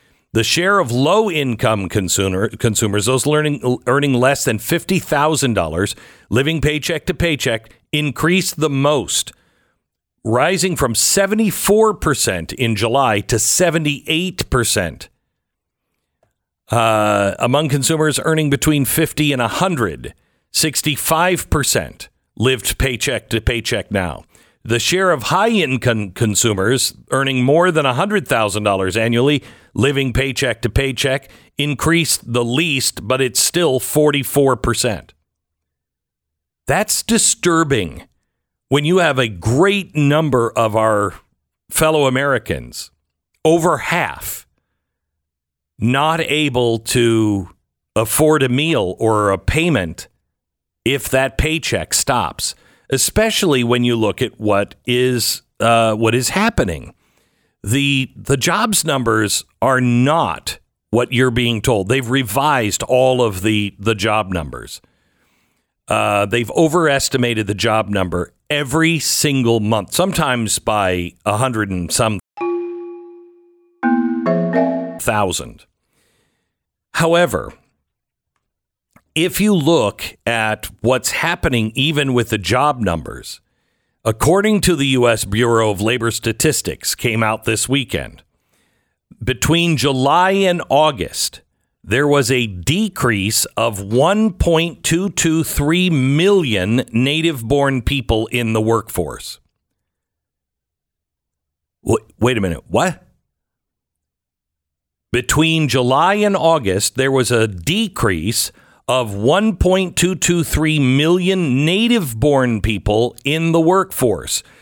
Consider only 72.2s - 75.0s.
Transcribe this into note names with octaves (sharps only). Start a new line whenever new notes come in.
F4 G#5
A#3 B3 E4
F3 G#4 C5 E5
C4 A#4 D5 E5 F5 G#5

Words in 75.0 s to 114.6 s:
thousand. However, if you look at what's happening even with the job numbers, According to the U.S. Bureau of Labor Statistics, came out this weekend, between July and August, there was a decrease of 1.223 million native born people in the workforce. Wait a minute. What? Between July and August, there was a decrease of 1.223 million native born people in the workforce,